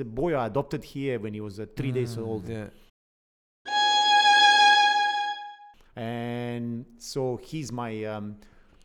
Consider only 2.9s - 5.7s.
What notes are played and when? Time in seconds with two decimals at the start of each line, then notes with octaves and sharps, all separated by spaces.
3.70 G#5 G#6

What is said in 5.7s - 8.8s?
And so he's my um,